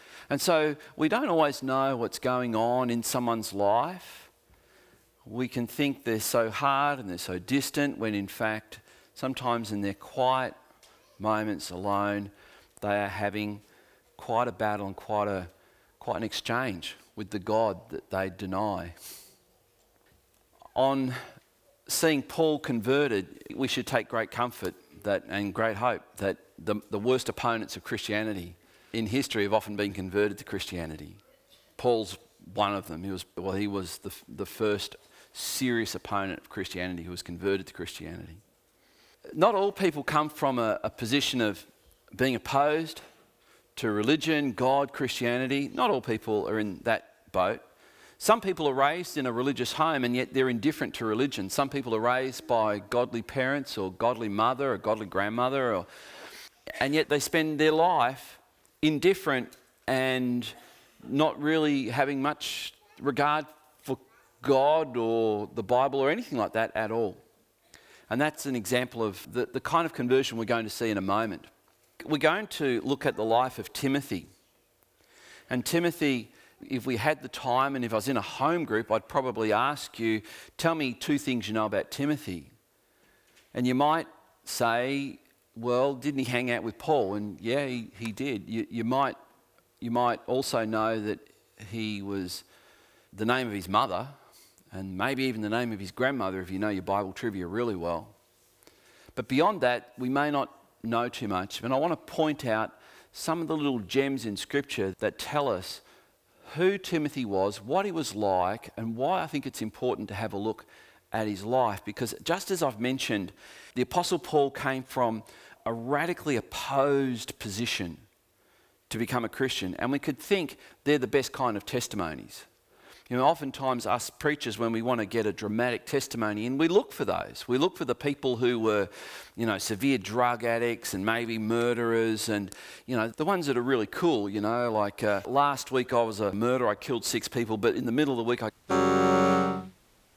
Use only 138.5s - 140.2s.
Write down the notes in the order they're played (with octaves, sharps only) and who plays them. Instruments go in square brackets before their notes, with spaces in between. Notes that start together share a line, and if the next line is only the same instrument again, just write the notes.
[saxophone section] F#2 C#3 F#3 G3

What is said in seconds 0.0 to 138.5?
And so we don't always know what's going on in someone's life. We can think they're so hard and they're so distant when, in fact, sometimes in their quiet moments alone, they are having quite a battle and quite, a, quite an exchange with the God that they deny. On seeing Paul converted, we should take great comfort that, and great hope that the, the worst opponents of Christianity in history have often been converted to Christianity. Paul's one of them. He was, well, he was the, the first serious opponent of Christianity who was converted to Christianity. Not all people come from a, a position of being opposed to religion, God, Christianity. Not all people are in that boat. Some people are raised in a religious home and yet they're indifferent to religion. Some people are raised by godly parents or godly mother or godly grandmother, or, and yet they spend their life indifferent and not really having much regard for God or the Bible or anything like that at all. And that's an example of the, the kind of conversion we're going to see in a moment. We're going to look at the life of Timothy. And Timothy if we had the time and if I was in a home group, I'd probably ask you, tell me two things you know about Timothy. And you might say, well, didn't he hang out with Paul? And yeah, he, he did. You, you, might, you might also know that he was the name of his mother and maybe even the name of his grandmother if you know your Bible trivia really well. But beyond that, we may not know too much. And I want to point out some of the little gems in Scripture that tell us who Timothy was, what he was like, and why I think it's important to have a look at his life. Because just as I've mentioned, the Apostle Paul came from a radically opposed position to become a Christian, and we could think they're the best kind of testimonies. You know, oftentimes us preachers, when we want to get a dramatic testimony in, we look for those. We look for the people who were, you know, severe drug addicts and maybe murderers and, you know, the ones that are really cool, you know, like uh, last week I was a murderer, I killed six people, but in the middle of the week I